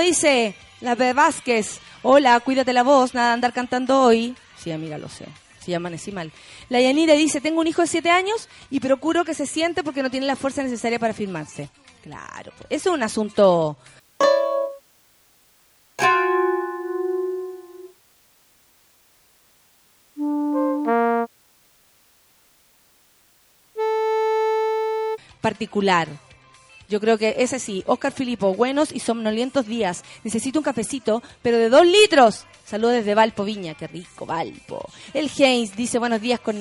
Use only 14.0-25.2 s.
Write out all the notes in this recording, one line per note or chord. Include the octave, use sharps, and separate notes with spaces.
E4 C#5 D5
F4 F#4 G5 G#5
D4
C5
A#3
A4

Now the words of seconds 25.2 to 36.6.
particular. Yo creo que ese sí. Oscar Filipo, buenos y somnolientos días. Necesito un cafecito, pero de dos litros. Saludos desde Valpo, Viña. Qué rico, Valpo. El Haynes dice buenos días con